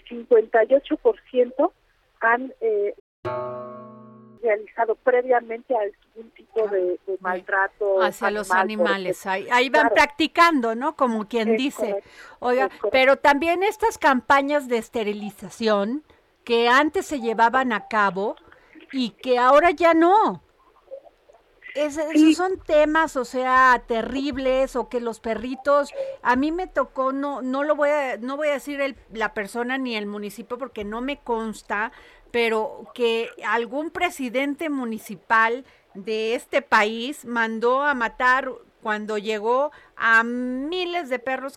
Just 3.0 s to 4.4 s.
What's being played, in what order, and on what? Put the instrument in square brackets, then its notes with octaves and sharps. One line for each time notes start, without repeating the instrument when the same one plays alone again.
[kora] B2 A3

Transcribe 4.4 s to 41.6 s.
realizado previamente algún tipo de, maltrato hacia los animales. Ahí, van practicando, ¿no? Como quien dice. Oiga, pero también estas campañas de esterilización que antes se llevaban a cabo y que ahora ya no. Esos son temas, o sea, terribles o que los perritos, a mí me tocó, no, no lo voy a, no voy a decir el, la persona ni el municipio porque no me consta, pero que algún presidente municipal de este país mandó a matar cuando llegó a miles de perros